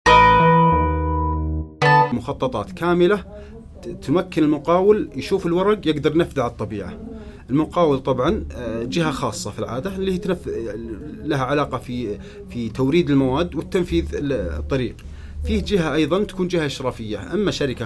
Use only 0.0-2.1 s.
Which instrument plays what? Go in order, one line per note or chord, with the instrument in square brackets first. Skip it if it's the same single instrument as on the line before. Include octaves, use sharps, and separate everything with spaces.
[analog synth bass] A1 [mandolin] A#4 B4 D#5
[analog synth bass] E3
D#2
[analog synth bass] D3 [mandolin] B3 A5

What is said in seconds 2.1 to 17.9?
مخططات كاملة تمكن المقاول يشوف الورق يقدر ينفذه على الطبيعة. المقاول طبعا آه، جهة خاصة في العادة اللي هي تنف... لها علاقة في في توريد المواد والتنفيذ ال- الطريق. فيه جهة أيضا تكون جهة إشرافية، أما شركة